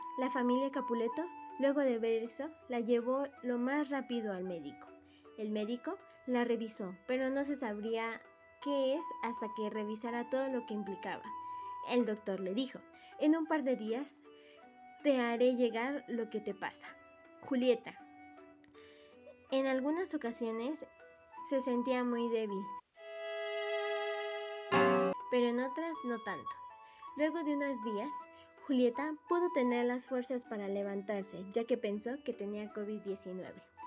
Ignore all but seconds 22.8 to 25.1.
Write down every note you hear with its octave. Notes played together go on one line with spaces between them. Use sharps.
G#4 E5
F#3 B3 C#4 F4 G4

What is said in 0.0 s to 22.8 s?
La familia Capuleto, luego de ver eso, la llevó lo más rápido al médico. El médico la revisó, pero no se sabría qué es hasta que revisara todo lo que implicaba. El doctor le dijo, en un par de días te haré llegar lo que te pasa. Julieta. En algunas ocasiones se sentía muy débil,